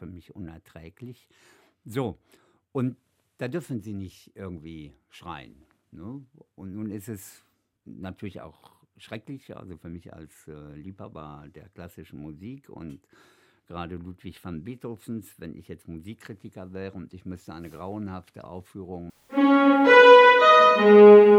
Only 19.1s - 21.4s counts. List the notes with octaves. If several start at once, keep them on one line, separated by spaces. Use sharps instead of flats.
C#4
B4
D#5
G#3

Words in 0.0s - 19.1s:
mich unerträglich. So, und da dürfen sie nicht irgendwie schreien. Ne? Und nun ist es natürlich auch schrecklich, also für mich als äh, Liebhaber der klassischen Musik und gerade Ludwig van Beethovens, wenn ich jetzt Musikkritiker wäre und ich müsste eine grauenhafte Aufführung